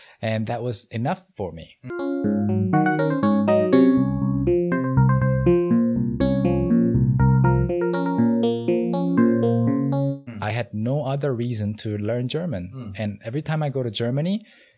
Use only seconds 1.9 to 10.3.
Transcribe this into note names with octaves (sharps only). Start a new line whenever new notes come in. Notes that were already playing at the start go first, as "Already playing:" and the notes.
Already playing: F4 F5
C#4
G#2
F#3
D#3 F#4 F#5
F#4 F#5
C#4 A#4
C5
G#2 C#4 C#5
F#3 D#4 D#5
C3 C#4 C#5
C2
C2
F3
C3 C5
C5
C2 A#4
C5
C2 C5
F3
A#2
C2
C2 C#4 C#5
F3
A#2
C2
C2 A#4
F3 A#4
F3
A#4
C#4 A#4
A#4
A#2
A#3
F3
C#4
A#2 C5
A#3
C#3
C#4